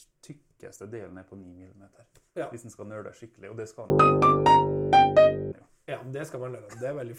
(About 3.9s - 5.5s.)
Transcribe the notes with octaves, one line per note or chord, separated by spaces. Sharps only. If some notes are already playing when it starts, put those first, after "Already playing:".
Already playing: G1 G2
D#6
D6
A#5
G5
D#5